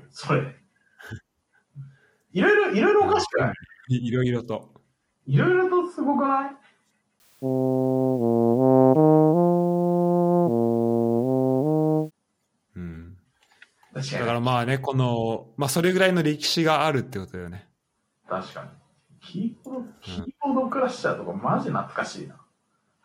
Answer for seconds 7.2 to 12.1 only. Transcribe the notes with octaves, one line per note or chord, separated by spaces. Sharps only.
C3
A#2
C3
D#3
F3
A#2
C3
D#3